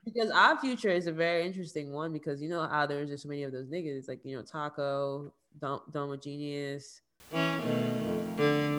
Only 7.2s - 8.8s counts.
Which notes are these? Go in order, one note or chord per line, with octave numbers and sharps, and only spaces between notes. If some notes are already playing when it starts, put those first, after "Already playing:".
E3 C#4
B2 D#3 A3
F2
D3